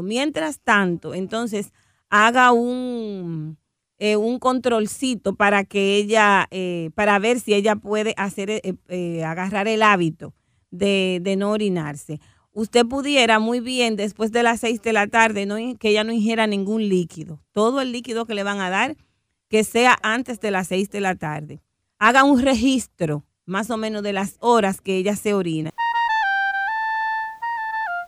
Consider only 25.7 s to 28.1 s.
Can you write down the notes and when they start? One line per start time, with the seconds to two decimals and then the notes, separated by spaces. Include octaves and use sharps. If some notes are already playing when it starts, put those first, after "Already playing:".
25.79 A#5
25.94 A#5
26.09 A5
26.23 G5
26.53 G5
26.68 A5
27.43 A#5
27.58 A5
27.72 A5
27.87 F5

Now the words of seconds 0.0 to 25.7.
Mientras tanto, entonces haga un, eh, un controlcito para que ella, eh, para ver si ella puede hacer, agarrar el hábito de, de, no orinarse. Usted pudiera muy bien después de las seis de la tarde no, que ella no ingiera ningún líquido. Todo el líquido que le van a dar que sea antes de las 6 de la tarde. Haga un registro más o menos de las horas que ella se orina.